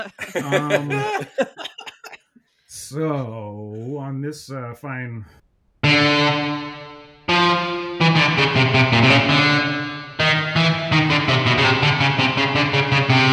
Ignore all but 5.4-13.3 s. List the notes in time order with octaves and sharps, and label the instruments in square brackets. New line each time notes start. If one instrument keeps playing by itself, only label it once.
[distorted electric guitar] D3
F3
E3
D#3
D3
C#3
C3
C3
A#2
C3
C#3
D3
D#3
E3
D#3
D3
C3
B2
C#3
C3
D3
C#3
C3
C#3
D3
C#3
C#3
C3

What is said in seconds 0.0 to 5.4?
um so on this uh fine